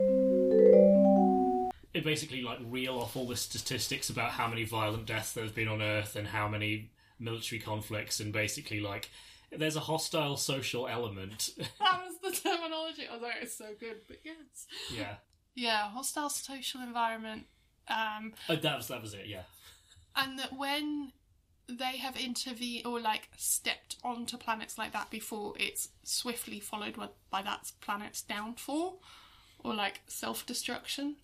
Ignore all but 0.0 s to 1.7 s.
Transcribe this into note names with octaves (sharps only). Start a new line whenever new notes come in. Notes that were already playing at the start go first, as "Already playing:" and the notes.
Already playing: G3 C5
C4
F#4
G3 A4
B4
C5
G3 D5
C4
G5
F#4 F#5
B3